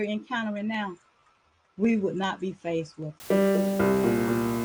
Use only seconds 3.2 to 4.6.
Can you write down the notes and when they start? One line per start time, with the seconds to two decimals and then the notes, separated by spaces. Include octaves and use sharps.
3.30 G3
3.55 G3
3.79 C2
4.04 A#2
4.28 A#2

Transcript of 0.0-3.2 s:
encountering now, we would not be faced with